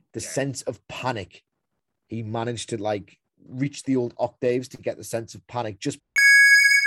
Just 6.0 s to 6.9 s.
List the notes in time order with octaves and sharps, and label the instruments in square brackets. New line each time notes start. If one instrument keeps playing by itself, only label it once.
[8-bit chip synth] G#6 C#7